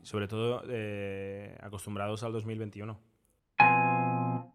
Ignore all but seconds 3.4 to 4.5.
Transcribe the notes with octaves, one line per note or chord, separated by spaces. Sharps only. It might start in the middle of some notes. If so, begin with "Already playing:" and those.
B2 F3 C4 G#5